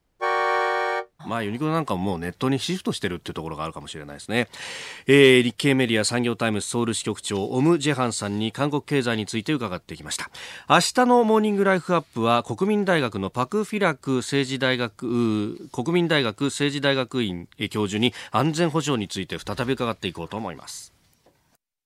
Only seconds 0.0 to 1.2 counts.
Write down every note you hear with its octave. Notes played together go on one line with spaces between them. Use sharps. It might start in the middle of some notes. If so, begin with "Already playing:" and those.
F#4 A#4 D5 G5 C#6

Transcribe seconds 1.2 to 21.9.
まあユニクロなんかももうネットにシフトしてるっていうところがあるかもしれないですね。えー、日経メディア産業タイムズソウル支局長、オム・ジェハンさんに韓国経済について伺ってきました。明日のモーニングライフアップは国民大学のパク・フィラク政治大学、国民大学政治大学院教授に安全保障について再び伺っていこうと思います。